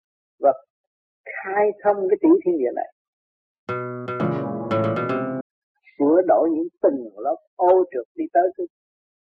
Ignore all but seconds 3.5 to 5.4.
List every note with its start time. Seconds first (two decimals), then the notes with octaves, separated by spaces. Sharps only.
3.69 B2
4.08 B2
4.20 A#2 C#3 E3 G#3 C#4 F4
4.71 A2
4.84 A#2
4.96 B2
5.09 C3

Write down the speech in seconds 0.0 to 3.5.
và khai thông cái tiểu thiên địa này?